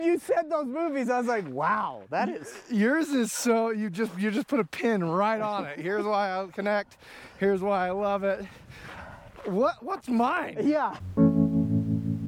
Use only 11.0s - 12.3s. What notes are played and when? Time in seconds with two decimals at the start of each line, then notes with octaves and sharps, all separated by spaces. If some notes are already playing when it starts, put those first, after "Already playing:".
Already playing: F#2
11.17 E3 A3 C#4
11.64 A2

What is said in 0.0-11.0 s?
you said those movies, I was like, wow, that is. yours is so you just you just put a pin right on it. Here's why I connect. Here's why I love it. What what's mine? Yeah,